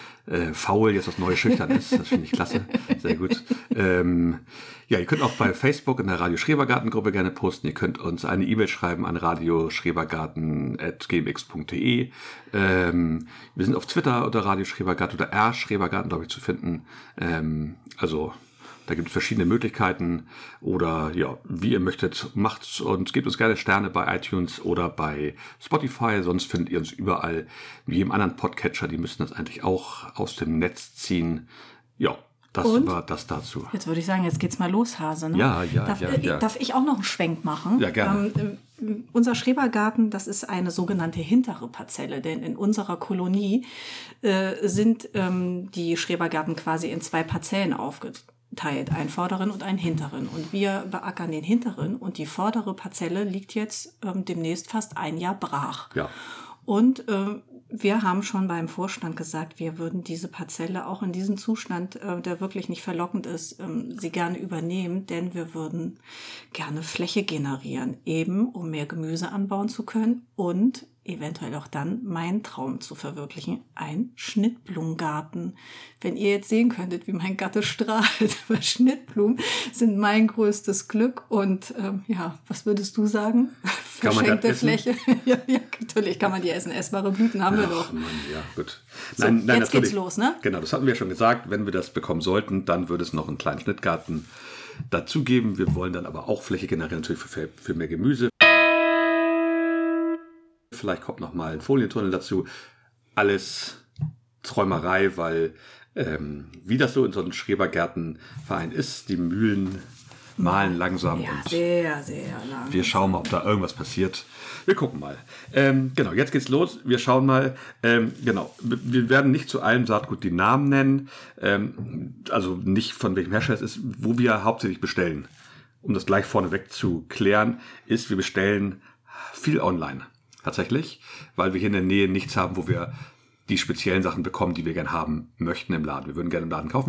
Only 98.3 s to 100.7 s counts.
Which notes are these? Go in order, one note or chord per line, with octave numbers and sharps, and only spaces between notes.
E4 D#5